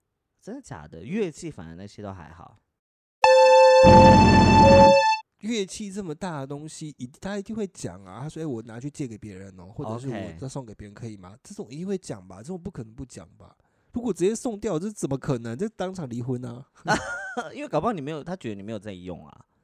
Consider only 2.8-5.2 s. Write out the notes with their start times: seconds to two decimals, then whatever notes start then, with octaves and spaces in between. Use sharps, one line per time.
3.24 C5 A5
3.84 F1 G2 A#2
4.63 C#5